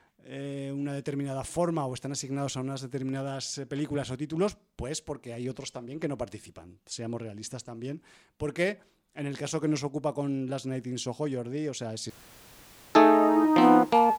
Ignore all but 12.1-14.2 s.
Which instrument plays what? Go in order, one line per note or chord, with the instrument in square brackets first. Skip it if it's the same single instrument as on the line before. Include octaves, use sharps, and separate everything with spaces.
[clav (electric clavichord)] A3 G#4 A4 [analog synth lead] D#4
[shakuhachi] E4
[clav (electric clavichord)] F3 C4 [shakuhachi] B3
[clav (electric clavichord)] A#3 [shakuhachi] A5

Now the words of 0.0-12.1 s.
eh, una determinada forma o están asignados a unas determinadas eh, películas o títulos, pues porque hay otros también que no participan. Seamos realistas también. Porque en el caso que nos ocupa con Last Night in Soho, Jordi, o sea, si